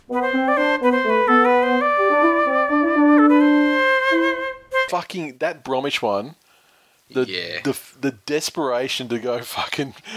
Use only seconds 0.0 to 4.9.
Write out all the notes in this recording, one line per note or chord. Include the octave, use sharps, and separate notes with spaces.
B3 B4
C5
C4
D5
D4 C5
B3 B4
C5
A3
B4
B3 A4
B4
C5
D5
G4
D4
E4
C4
D4
E4
D4
A4
B4
C5
E4
C5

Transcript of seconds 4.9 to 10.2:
fucking that Bromwich one, the, Yeah. the the desperation to go fucking